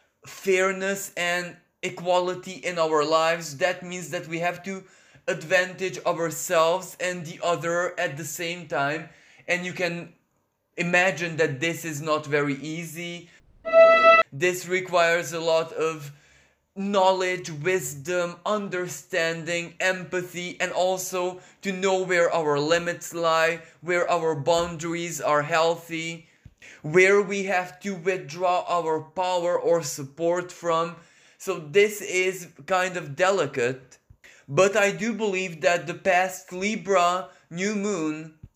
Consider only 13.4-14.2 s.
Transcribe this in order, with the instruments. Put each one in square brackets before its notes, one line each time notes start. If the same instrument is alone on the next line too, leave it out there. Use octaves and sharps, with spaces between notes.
[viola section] E5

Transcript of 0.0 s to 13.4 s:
fairness and equality in our lives, that means that we have to advantage ourselves and the other at the same time. And you can imagine that this is not very easy.